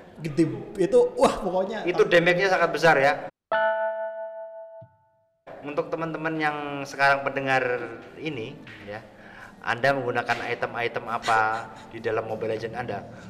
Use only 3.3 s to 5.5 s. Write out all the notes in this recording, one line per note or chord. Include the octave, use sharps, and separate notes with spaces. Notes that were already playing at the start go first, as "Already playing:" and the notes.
E5 A5 F#6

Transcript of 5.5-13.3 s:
untuk teman-teman yang sekarang pendengar ini ya Anda menggunakan item-item apa di dalam Mobile Legend Anda